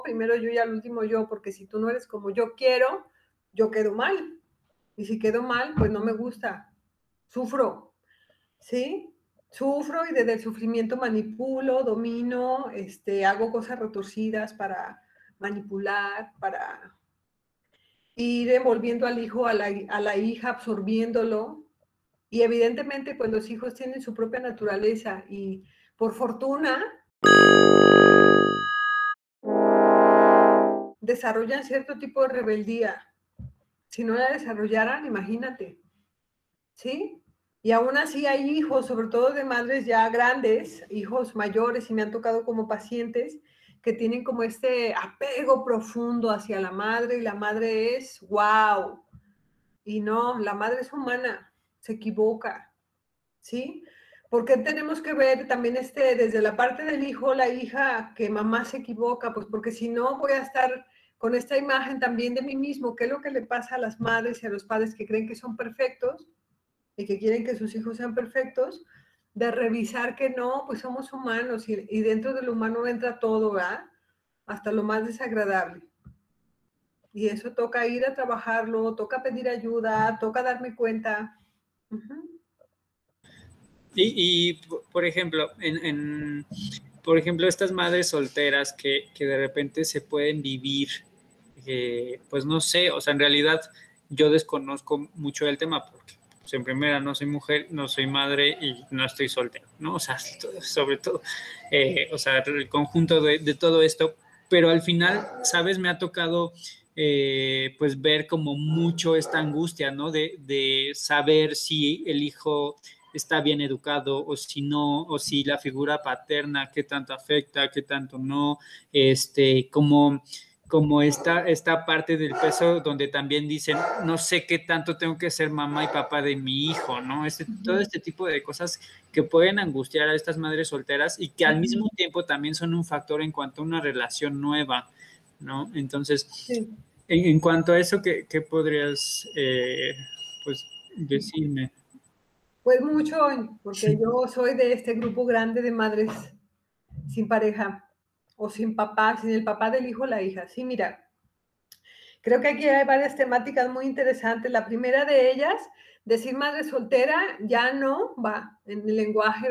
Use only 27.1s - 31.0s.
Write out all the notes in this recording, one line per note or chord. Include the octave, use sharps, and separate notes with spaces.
G1 D#6 G#6 F#7
G#3 C4 D4 E4 G4 A#4